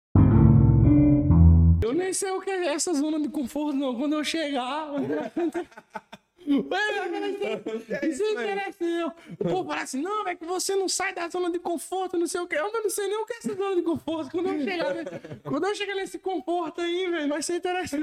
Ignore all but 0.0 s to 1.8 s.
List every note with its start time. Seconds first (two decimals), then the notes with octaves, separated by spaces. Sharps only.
0.15 G1 D#2 G#2 C4
0.34 C2 A2 D3 D#3
0.83 F1 C#3 C#4 D4
1.30 E2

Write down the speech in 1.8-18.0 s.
Eu né? nem sei o que é essa zona de conforto, não. Quando eu chegar. É Isso é mesmo. interessante. O povo fala assim: não, é que você não sai da zona de conforto, não sei o que. Eu não sei nem o que é essa zona de conforto. Quando eu chegar, quando eu chegar nesse conforto aí, velho, vai ser interessante.